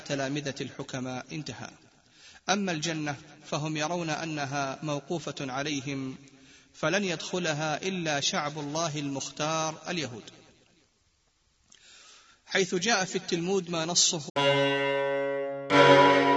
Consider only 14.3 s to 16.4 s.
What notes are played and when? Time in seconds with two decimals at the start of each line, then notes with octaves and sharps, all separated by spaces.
14.36 C#3
15.70 F#2 C#3